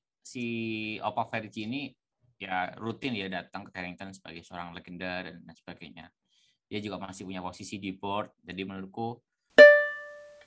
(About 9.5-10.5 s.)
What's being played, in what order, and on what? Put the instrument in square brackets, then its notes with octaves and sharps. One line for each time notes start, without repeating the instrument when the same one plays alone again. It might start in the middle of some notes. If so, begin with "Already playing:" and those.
[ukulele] D5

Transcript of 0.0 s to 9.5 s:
si Opa Vergi ini ya rutin ya datang ke Carrington sebagai seorang legenda dan lain sebagainya. Dia juga masih punya posisi di board, jadi menurutku